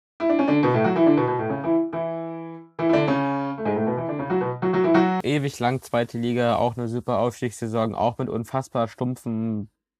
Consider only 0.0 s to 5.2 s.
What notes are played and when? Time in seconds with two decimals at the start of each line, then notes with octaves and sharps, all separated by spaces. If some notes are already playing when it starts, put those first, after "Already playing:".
0.20 E4
0.29 D4
0.39 C#4
0.48 D3 D4
0.63 B2 B3
0.74 A2 A3
0.84 F#3 F#4
0.95 E3 E4
1.06 D3 D4
1.17 B2 B3
1.27 B2 B3
1.39 A2 A3
1.49 C#3 C#4
1.64 E3 E4
1.93 E3 E4
2.79 E3 E4
2.89 E4
2.93 D3 D4
3.08 C#3 C#4
3.58 A3
3.65 G#2 G#3
3.76 A2 A3
3.87 B2 B3
3.97 E3 E4
4.08 D3 D4
4.19 C#3 C#4
4.30 F#3 F#4
4.41 B2 B3
4.62 F#3 F#4
4.73 F#3 F#4
4.84 E3 E4
4.94 F#3 F#4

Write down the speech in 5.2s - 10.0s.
ewig lang zweite Liga, auch eine super Aufstiegssaison, auch mit unfassbar stumpfen